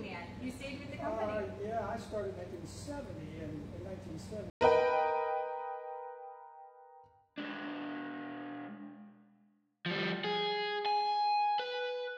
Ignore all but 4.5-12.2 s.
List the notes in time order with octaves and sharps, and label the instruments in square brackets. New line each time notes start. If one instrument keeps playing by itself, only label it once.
[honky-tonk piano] A#4 B4 D#5 G5
[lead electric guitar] G#3 D4
[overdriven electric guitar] F3 G3
G#4
G#5
B4